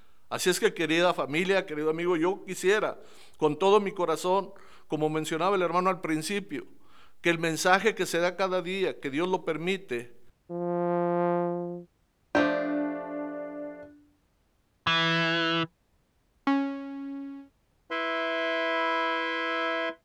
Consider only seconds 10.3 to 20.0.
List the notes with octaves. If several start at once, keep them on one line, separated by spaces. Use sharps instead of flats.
F3
F3 A3 D4 G4
E3
C#4
E4 B4 E5 C6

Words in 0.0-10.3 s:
Así es que querida familia, querido amigo, yo quisiera con todo mi corazón, como mencionaba el hermano al principio, que el mensaje que se da cada día, que Dios lo permite,